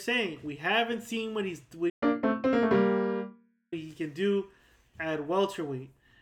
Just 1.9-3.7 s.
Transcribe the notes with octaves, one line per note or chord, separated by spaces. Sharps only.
A#3 D4
A3 C4
C4
A#3
A3
G3 A#3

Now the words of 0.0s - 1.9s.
saying we haven't seen what he's what